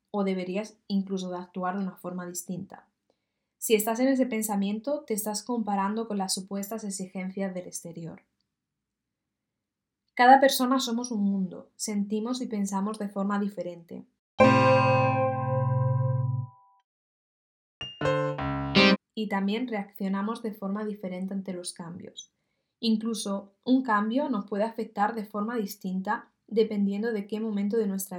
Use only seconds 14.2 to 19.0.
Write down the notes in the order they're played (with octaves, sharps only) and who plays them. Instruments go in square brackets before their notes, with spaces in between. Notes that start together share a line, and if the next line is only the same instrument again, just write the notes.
[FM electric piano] A2 C3 [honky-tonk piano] C5 [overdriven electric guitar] G5 B5
[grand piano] F7
D3 C5
C#2
[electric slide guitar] G3 [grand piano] G#3 C4 D#4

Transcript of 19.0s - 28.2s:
y también reaccionamos de forma diferente ante los cambios. Incluso un cambio nos puede afectar de forma distinta dependiendo de qué momento de nuestra